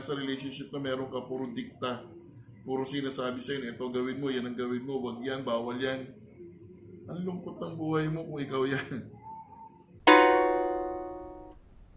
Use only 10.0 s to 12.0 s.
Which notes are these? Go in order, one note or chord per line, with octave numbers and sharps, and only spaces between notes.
D#4 F4 F#4 B4 C#5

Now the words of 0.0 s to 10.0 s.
sa relationship na meron ka, puro dikta. Puro sinasabi sa'yo, ito gawin mo, yan ang gawin mo, wag yan, bawal yan. Ang lungkot ng buhay mo kung ikaw yan.